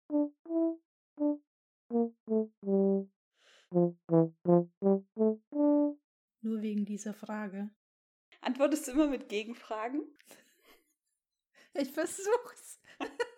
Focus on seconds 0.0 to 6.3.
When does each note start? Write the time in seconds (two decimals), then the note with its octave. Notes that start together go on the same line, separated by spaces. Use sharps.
0.12 D4
0.48 E4
1.20 D4
1.92 A#3
2.29 A3
2.65 G3
3.74 F3
4.11 E3
4.47 F3
4.83 G3
5.19 A3
5.55 D4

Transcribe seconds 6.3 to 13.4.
Nur wegen dieser Frage. Antwortest du immer mit Gegenfragen? Ich versuch's.